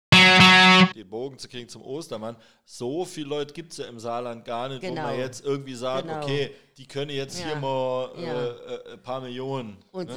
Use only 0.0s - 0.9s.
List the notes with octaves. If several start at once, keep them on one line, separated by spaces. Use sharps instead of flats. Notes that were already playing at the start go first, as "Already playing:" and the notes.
F#3
F#3